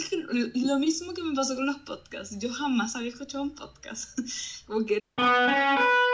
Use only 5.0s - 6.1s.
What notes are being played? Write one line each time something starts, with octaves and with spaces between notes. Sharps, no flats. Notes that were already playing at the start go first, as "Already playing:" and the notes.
B3
C#4
B4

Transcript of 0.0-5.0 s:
que lo mismo que me pasó con los podcasts. Yo jamás había escuchado un podcast. Porque